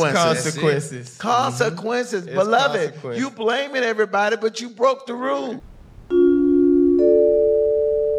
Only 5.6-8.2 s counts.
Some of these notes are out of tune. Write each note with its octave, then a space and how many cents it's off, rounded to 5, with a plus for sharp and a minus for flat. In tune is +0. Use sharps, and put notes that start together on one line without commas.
C#4 +45 F4 +20
A4 +0 D5 +5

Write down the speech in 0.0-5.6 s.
it's consequences. Consequences, It's beloved. consequences. You blaming everybody, but you broke the rules.